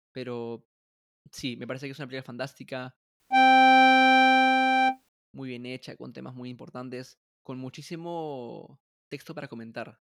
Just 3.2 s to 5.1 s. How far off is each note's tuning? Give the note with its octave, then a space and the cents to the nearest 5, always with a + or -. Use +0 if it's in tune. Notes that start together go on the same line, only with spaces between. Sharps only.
C4 +0 G5 +0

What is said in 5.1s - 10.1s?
muy bien hecha, con temas muy importantes, con muchísimo texto para comentar.